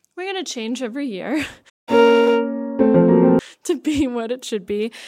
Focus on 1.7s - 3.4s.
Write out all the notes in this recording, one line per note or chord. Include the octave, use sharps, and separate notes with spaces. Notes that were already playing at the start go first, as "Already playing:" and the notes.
A#3 C#4 A#4
A3 C4
F3 A3
F#3 A#3
A3 C4